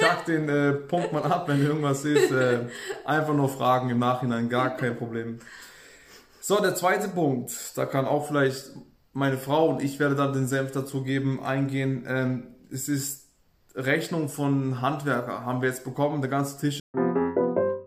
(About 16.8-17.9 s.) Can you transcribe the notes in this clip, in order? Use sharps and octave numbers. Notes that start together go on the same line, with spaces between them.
C3 F3 B3
F2 G#4
C3 F3 B3 B4
G2 C5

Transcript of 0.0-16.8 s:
hack den äh, Punkt mal ab, wenn irgendwas ist. Äh, einfach nur fragen im Nachhinein, gar kein Problem. So, der zweite Punkt, da kann auch vielleicht meine Frau und ich werde dann den Senf dazu geben, eingehen. Ähm, es ist Rechnung von Handwerker, haben wir jetzt bekommen. Der ganze Tisch